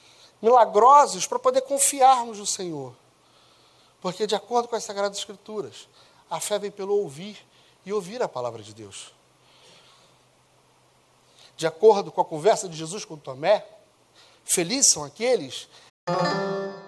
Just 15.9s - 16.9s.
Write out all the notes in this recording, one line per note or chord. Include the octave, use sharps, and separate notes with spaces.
F3
F#3
F3
D4
G3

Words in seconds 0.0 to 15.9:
milagrosos para poder confiarmos no Senhor. Porque, de acordo com as Sagradas Escrituras, a fé vem pelo ouvir e ouvir a palavra de Deus. De acordo com a conversa de Jesus com Tomé, felizes são aqueles